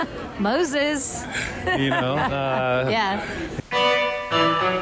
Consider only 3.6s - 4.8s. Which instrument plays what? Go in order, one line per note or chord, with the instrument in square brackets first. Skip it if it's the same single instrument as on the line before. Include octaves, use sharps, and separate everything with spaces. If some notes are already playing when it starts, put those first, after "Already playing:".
[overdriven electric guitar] B3 [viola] D5
[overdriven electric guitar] E3 [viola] D5
[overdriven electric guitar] F#3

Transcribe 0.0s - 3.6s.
Moses. You know. Uh, yeah.